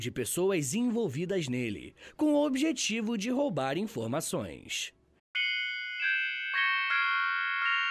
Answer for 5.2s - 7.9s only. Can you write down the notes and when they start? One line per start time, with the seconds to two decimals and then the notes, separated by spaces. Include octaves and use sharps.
5.35 F#6 C7 C#7 D#7 F#7 G7
6.00 G6 G#6 D7 E7
6.54 C#6 G#6 A#6 B6 C#7 G7
6.90 F6 F#6 G#6 C7 D7
7.62 F6 F#6 A#6 F7